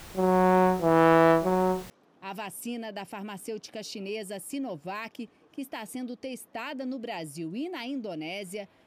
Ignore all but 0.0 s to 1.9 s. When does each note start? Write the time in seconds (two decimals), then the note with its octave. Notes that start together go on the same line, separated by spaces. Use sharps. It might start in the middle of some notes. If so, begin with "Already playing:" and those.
0.17 F#3
0.81 E3
1.44 F#3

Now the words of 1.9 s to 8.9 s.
A vacina da farmacêutica chinesa Sinovac, que está sendo testada no Brasil e na Indonésia,